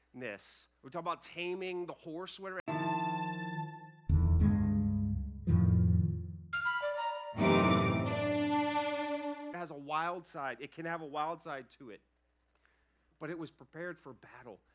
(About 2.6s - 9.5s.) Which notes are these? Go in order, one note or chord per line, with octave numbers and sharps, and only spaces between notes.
D#3 F3 E4 A5
D#1 E2 D3 D#3
C#2 G2 G#3
F2 A2 D#3 F3
F6
B5
D5
A#5
F#2 A2 C3 E3 D#4 D6
D4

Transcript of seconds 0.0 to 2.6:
ness. We talk about taming the horse, whatever.